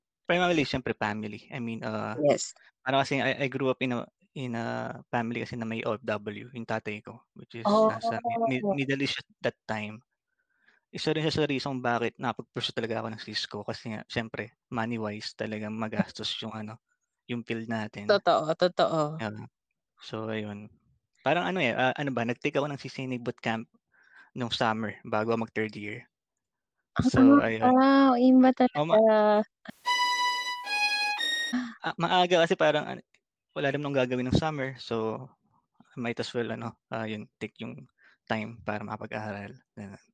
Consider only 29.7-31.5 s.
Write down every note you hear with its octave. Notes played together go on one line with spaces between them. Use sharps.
B5
G#5
A#6